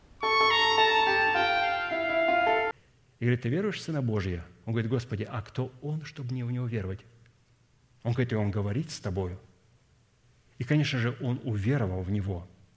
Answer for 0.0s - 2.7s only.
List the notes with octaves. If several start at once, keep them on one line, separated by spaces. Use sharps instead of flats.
A4 C#6
A4
A#5
A4 A5
G4
F4 G5
F5
E4 F5
E4
F4
A4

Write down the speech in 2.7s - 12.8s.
и говорит, ты веруешь в Сына Божия? Он говорит, Господи, а кто он, чтобы мне в него веровать? Он говорит, и он говорит с тобою. И, конечно же, он уверовал в него.